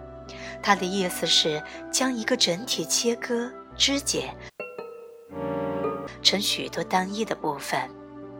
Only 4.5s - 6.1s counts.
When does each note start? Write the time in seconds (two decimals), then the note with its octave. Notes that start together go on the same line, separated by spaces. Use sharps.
4.60 B4
4.78 A#4
5.30 F2 D3 G3 A#3 C#4
5.84 A4